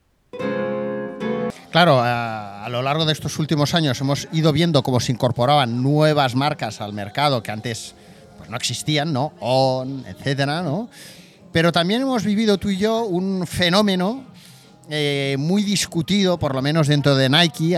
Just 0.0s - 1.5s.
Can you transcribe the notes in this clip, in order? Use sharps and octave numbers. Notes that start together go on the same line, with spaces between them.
B4
C3 F3 G#3 C#4 C5
E2 C#3 F#3 A3 B4